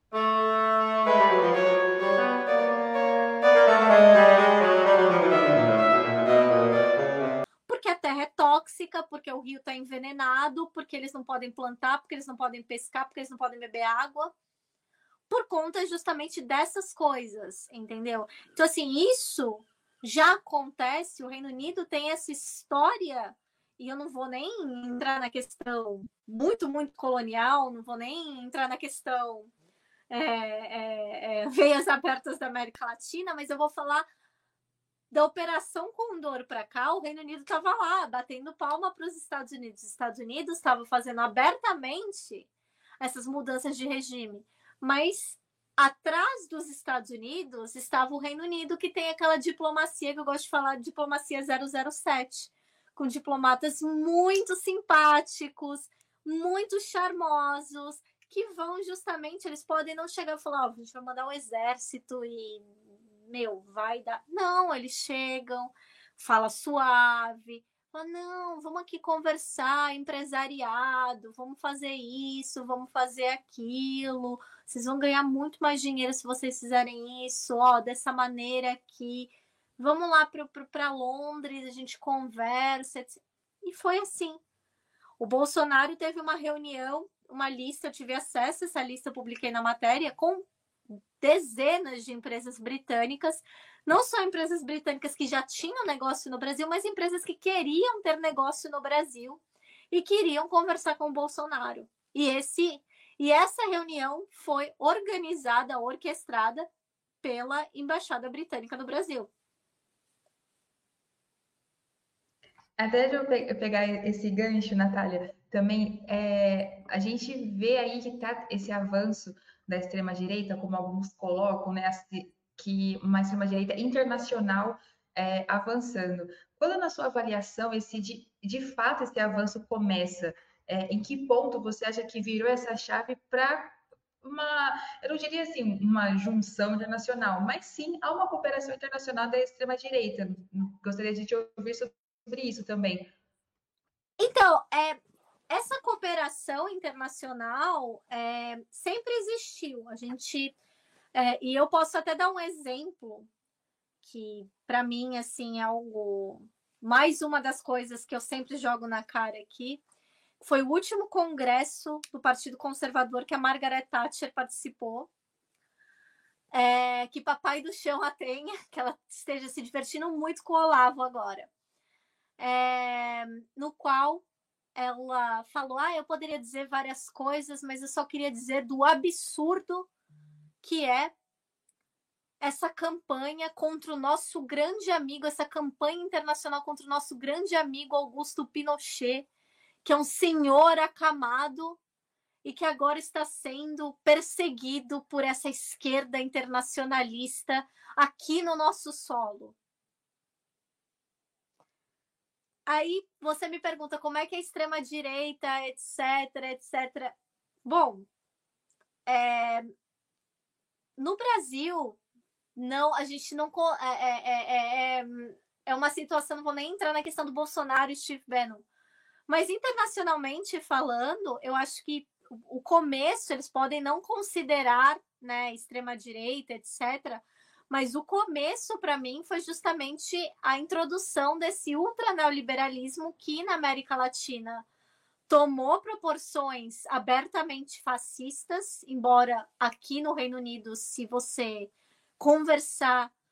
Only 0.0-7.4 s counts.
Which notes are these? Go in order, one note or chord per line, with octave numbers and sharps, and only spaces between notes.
A3
G#3 B4
G3
F#3
F3
F#3 C#5
G3 C#5
B3
A#3 D5
C#5
B3 D5
A#3
A3
A3
G#3 D#5
G3
G#3
F#3
G3
F#3
F3
E3
D#3 E5
D3
A#2
A2
E5
B2
A#2
A#2
B2 D#5
A#2
B2 D5
C#3
C3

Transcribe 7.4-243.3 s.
porque a terra é tóxica, porque o rio está envenenado, porque eles não podem plantar, porque eles não podem pescar, porque eles não podem beber água, por conta justamente dessas coisas, entendeu? Então, assim, isso já acontece, o Reino Unido tem essa história e eu não vou nem entrar na questão muito, muito colonial, não vou nem entrar na questão é, é, é, veias abertas da América Latina, mas eu vou falar da Operação Condor para cá, o Reino Unido estava lá, batendo palma para os Estados Unidos. Os Estados Unidos estavam fazendo abertamente essas mudanças de regime, mas atrás dos Estados Unidos estava o Reino Unido, que tem aquela diplomacia que eu gosto de falar, diplomacia 007 com diplomatas muito simpáticos, muito charmosos, que vão justamente, eles podem não chegar e falar, oh, a gente vai mandar um exército e, meu, vai dar. Não, eles chegam, fala suave, fala, não, vamos aqui conversar, empresariado, vamos fazer isso, vamos fazer aquilo, vocês vão ganhar muito mais dinheiro se vocês fizerem isso, ó, dessa maneira aqui vamos lá para Londres, a gente conversa. E foi assim. O Bolsonaro teve uma reunião, uma lista, eu tive acesso a essa lista, publiquei na matéria, com dezenas de empresas britânicas, não só empresas britânicas que já tinham negócio no Brasil, mas empresas que queriam ter negócio no Brasil e queriam conversar com o Bolsonaro. E esse e essa reunião foi organizada, orquestrada pela embaixada britânica no Brasil. Até eu pegar esse gancho, Natália, também é, a gente vê aí que tá esse avanço da extrema-direita, como alguns colocam, né, que uma extrema-direita internacional é, avançando. Quando na sua avaliação esse de, de fato esse avanço começa, é, em que ponto você acha que virou essa chave para uma, eu não diria assim, uma junção internacional, mas sim há uma cooperação internacional da extrema-direita. Gostaria de te ouvir sobre isso também. Então, é, cooperação internacional é, sempre existiu. A gente. É, e eu posso até dar um exemplo que, para mim, assim, é algo. Mais uma das coisas que eu sempre jogo na cara aqui foi o último congresso do Partido Conservador que a Margaret Thatcher participou. É, que papai do chão a tenha, que ela esteja se divertindo muito com o Olavo agora. É, no qual ela falou: Ah, eu poderia dizer várias coisas, mas eu só queria dizer do absurdo que é essa campanha contra o nosso grande amigo, essa campanha internacional contra o nosso grande amigo Augusto Pinochet, que é um senhor acamado e que agora está sendo perseguido por essa esquerda internacionalista aqui no nosso solo. Aí você me pergunta como é que é a extrema direita, etc, etc. Bom, é, no Brasil não, a gente não é, é, é, é, uma situação. Não vou nem entrar na questão do Bolsonaro e Steve Bannon mas internacionalmente falando, eu acho que o começo eles podem não considerar, né, extrema direita, etc. Mas o começo para mim foi justamente a introdução desse ultra neoliberalismo que na América Latina tomou proporções abertamente fascistas, embora aqui no Reino Unido, se você conversar